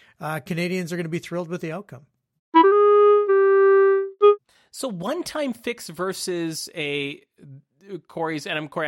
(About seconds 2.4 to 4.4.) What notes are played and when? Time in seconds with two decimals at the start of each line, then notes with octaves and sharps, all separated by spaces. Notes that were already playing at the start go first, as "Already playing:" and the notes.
2.55 E4
2.63 G4
2.71 G#4
3.29 G4
4.22 G#4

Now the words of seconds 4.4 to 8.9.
So one time fix versus a Corey's, and I'm Corey.